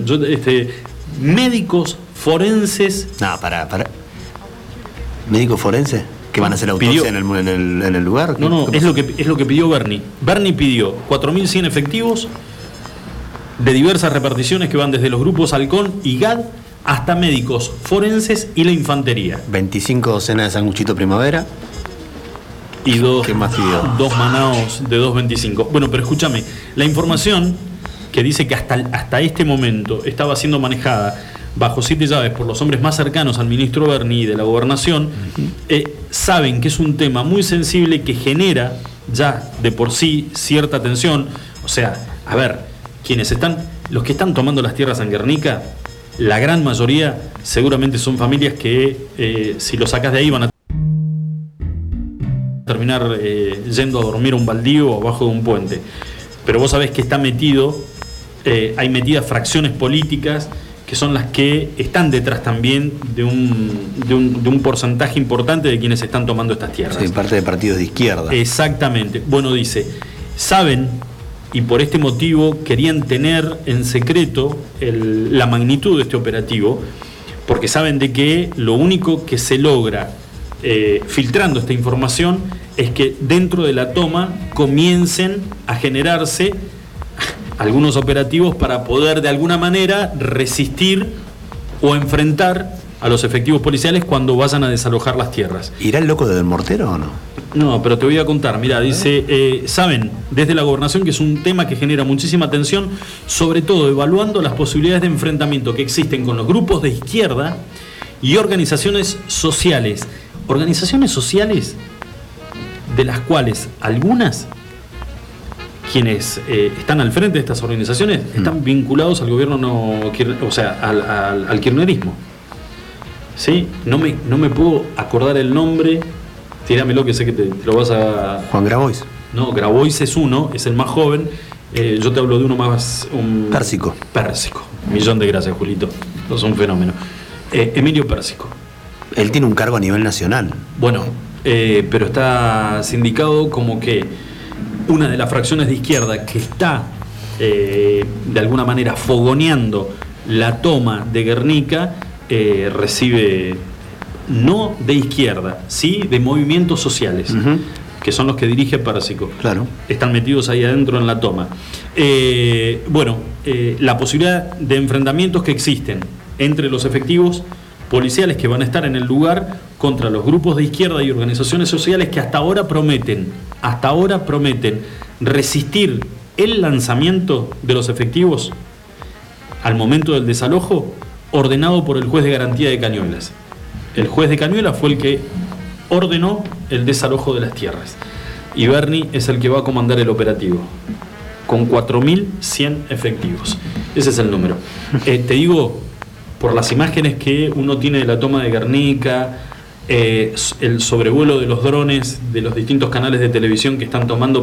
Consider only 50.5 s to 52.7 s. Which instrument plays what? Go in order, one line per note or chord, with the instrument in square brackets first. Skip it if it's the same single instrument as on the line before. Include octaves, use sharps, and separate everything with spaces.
[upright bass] D#3
E1 E2
A#3 D4
C3 G3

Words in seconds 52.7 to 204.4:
terminar eh, yendo a dormir a un baldío o abajo de un puente. Pero vos sabés que está metido, eh, hay metidas fracciones políticas que son las que están detrás también de un, de un, de un porcentaje importante de quienes están tomando estas tierras. Sí, parte de partidos de izquierda. Exactamente. Bueno, dice, saben y por este motivo querían tener en secreto el- la magnitud de este operativo, porque saben de que lo único que se logra eh, filtrando esta información es que dentro de la toma comiencen a generarse algunos operativos para poder de alguna manera resistir o enfrentar a los efectivos policiales cuando vayan a desalojar las tierras. ¿Irá el loco del mortero o no? No, pero te voy a contar. Mira, dice, eh, saben desde la gobernación que es un tema que genera muchísima tensión, sobre todo evaluando las posibilidades de enfrentamiento que existen con los grupos de izquierda y organizaciones sociales. Organizaciones sociales de las cuales algunas, quienes eh, están al frente de estas organizaciones, están vinculados al gobierno, no, o sea, al, al- al kirchnerismo. ¿Sí? No me, no me puedo acordar el nombre. Tíramelo que sé que te, te lo vas a. Juan Grabois. No, Grabois es uno, es el más joven. Eh, yo te hablo de uno más. Un... Pérsico. Pérsico. Millón de gracias, Julito. Es un fenómeno. Eh, Emilio Pérsico. Él tiene un cargo a nivel nacional. Bueno, eh, pero está sindicado como que una de las fracciones de izquierda que está de alguna manera fogoneando la toma de Guernica recibe no de izquierda, sí de movimientos sociales, que son los que dirige Pérsico. Claro. Están metidos ahí adentro en la toma. Eh, bueno, eh, la posibilidad de enfrentamientos que existen entre los efectivos policiales que van a estar en el lugar contra los grupos de izquierda y organizaciones sociales que hasta ahora prometen, hasta ahora prometen resistir el lanzamiento de los efectivos al momento del desalojo ordenado por el juez de garantía de Cañuelas. El juez de Cañuelas fue el que ordenó el desalojo de las tierras. Y Bernie es el que va a comandar el operativo, con 4.100 efectivos. Ese es el número. Eh, te digo, por las imágenes que uno tiene de la toma de Guernica, eh, el sobrevuelo de los drones de los distintos canales de televisión que están tomando